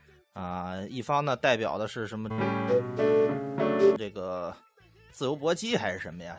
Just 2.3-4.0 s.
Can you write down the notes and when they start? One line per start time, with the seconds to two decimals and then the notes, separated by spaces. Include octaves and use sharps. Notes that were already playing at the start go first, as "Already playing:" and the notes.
Already playing: A2
2.38 G3 C#4 G4
2.69 B2 B4
2.98 A3 D4 A4
3.29 C#3
3.58 F#3 A3 D4
3.80 G4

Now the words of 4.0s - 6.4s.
这个自由搏击还是什么呀？